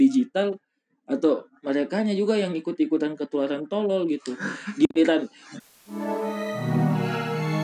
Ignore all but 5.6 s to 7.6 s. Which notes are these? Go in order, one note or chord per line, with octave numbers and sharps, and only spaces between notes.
G#3 D4 E4 A4
D#5 B6
B2 D#3 G3 A#3 F#4
A#4 F5 G#5 E6 F#6
D#3 G#3 A5 C#6 C7 C#7